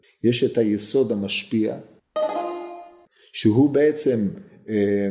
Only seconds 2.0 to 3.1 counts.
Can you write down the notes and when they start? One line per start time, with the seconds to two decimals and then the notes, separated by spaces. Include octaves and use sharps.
2.16 D#5
2.22 D4
2.29 G#4
2.35 F4